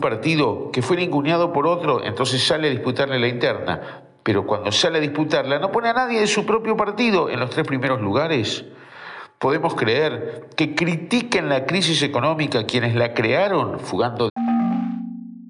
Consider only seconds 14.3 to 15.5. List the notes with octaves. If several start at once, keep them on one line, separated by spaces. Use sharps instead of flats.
A#3
A#3
F#3
C4